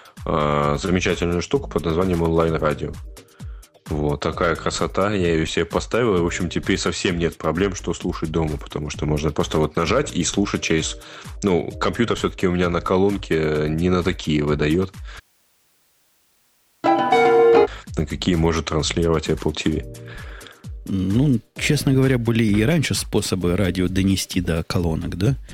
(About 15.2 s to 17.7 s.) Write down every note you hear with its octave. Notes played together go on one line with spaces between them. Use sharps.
E4 E5 G5
B3
A#4 F#5
F4
F2 F4 G#4